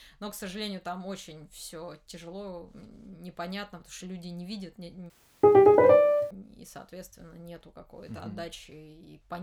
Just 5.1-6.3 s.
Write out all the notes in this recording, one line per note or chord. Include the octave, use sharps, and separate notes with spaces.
G#4
G4
G#4
B4
C5
D5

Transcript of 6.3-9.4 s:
и, соответственно, нету какой-то uh-huh. отдачи и